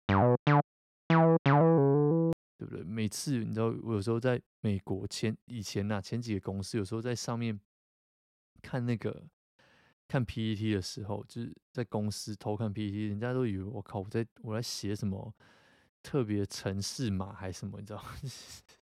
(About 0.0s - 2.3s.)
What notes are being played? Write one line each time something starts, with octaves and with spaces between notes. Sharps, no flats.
G2
B2
D3
E3
C#3
D3
E3
C#3
D3
E3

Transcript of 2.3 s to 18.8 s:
对不对？每次你知道，我有时候在美国前以前呐、啊，前几个公司有时候在上面看那个 看 PPT 的时候，就是在公司偷看 PPT，人家都以为我靠，我在我在写什么。特别城市码还是什么，你知道？